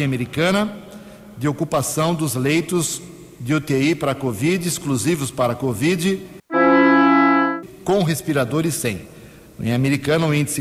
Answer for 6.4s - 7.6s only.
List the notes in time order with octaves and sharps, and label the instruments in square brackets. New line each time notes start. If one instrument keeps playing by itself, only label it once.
[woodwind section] F3 C#4 E4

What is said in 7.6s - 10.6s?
com respirador e sem. Em Americana, o índice